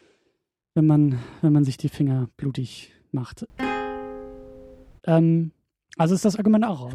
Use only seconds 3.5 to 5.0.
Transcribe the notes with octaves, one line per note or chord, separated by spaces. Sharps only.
C4 G#4